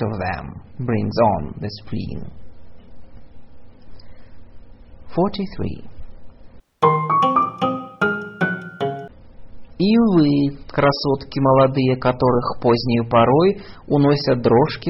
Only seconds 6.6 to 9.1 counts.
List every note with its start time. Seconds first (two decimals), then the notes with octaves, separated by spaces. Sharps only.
6.83 D#3 C6
7.10 C#6
7.23 C4
7.36 D6
7.62 C4 D#6
8.01 G#3 F6
8.41 F#3 F#6
8.81 C#3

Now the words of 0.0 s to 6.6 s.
of them brings on the spleen. 43.